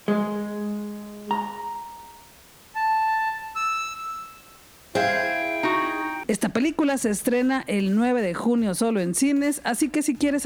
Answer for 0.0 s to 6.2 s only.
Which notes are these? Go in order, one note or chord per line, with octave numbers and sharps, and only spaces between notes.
G#3
A#5
A5
E6
E4 G#4 C5 E5 F5 G5
D#4 F#4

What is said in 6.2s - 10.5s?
Esta película se estrena el 9 de junio solo en cines, así que si quieres